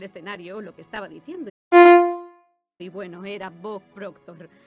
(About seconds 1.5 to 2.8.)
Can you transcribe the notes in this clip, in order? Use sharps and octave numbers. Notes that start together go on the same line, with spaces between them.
F4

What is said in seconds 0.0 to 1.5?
al escenario o lo que estaba diciendo.